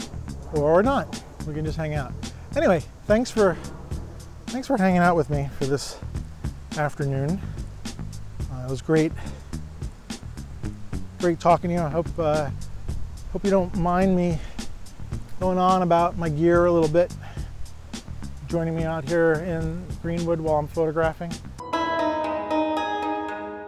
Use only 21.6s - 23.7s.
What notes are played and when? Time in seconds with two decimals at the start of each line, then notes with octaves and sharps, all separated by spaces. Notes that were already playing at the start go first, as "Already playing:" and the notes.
Already playing: B5
21.73 E4 B5
21.99 D#4
22.24 G#3
22.50 D#4
22.77 G#4
23.02 D#4
23.28 G#3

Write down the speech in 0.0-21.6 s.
or not. We can just hang out. Anyway, thanks for thanks for hanging out with me for this afternoon. Uh, it was great, great talking to you. I hope uh, hope you don't mind me going on about my gear a little bit. Joining me out here in Greenwood while I'm photographing.